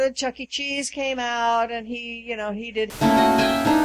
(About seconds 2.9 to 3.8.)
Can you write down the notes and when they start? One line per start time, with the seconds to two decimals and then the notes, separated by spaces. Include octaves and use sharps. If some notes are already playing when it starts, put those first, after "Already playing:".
3.01 A3 A#3 C#4 E4
3.16 F#4 D#5
3.38 D#5 E5 G5 G#5
3.65 E3 D4 D#4